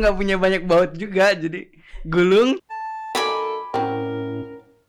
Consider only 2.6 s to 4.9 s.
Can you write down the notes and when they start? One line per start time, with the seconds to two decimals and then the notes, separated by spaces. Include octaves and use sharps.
2.70 A5
3.15 F#3 A#3 D#4 A4 D5 G#5 B5
3.74 A2 F#3 C4 C#4 E4 A#4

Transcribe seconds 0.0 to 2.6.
nggak punya banyak baut juga, jadi gulung